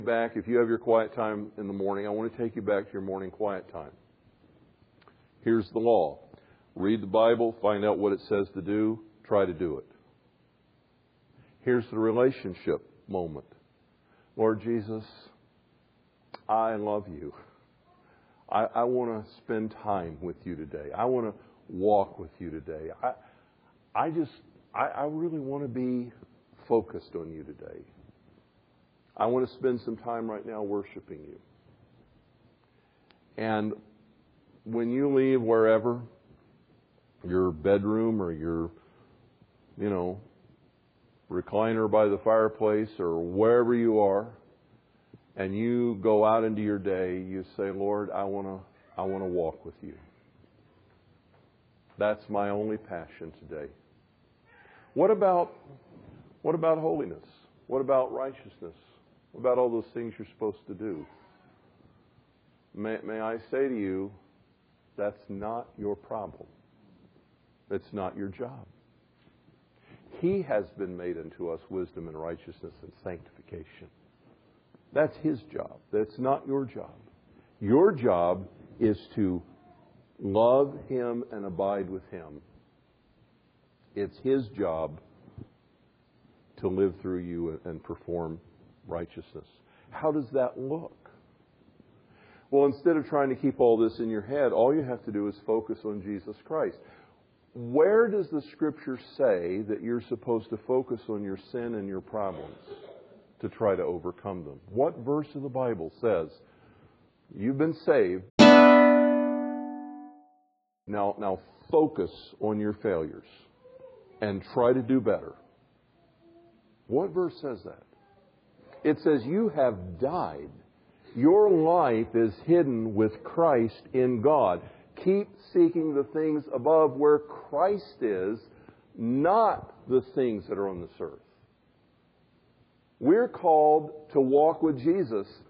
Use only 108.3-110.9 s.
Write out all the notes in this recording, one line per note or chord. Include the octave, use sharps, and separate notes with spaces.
B3 D4 B4 E5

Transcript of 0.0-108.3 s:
back, if you have your quiet time in the morning, I want to take you back to your morning quiet time. Here's the law read the Bible, find out what it says to do, try to do it. Here's the relationship moment Lord Jesus, I love you. I, I want to spend time with you today. I want to walk with you today. I, I just, I, I really want to be focused on you today. I want to spend some time right now worshiping you. And when you leave wherever, your bedroom or your, you know, recliner by the fireplace or wherever you are, and you go out into your day, you say, Lord, I want to, I want to walk with you. That's my only passion today. What about, what about holiness? What about righteousness? What about all those things you're supposed to do? May, may I say to you, that's not your problem. It's not your job. He has been made unto us wisdom and righteousness and sanctification. That's His job. That's not your job. Your job is to love Him and abide with Him. It's His job to live through you and perform righteousness. How does that look? Well, instead of trying to keep all this in your head, all you have to do is focus on Jesus Christ. Where does the scripture say that you're supposed to focus on your sin and your problems to try to overcome them? What verse of the Bible says you've been saved,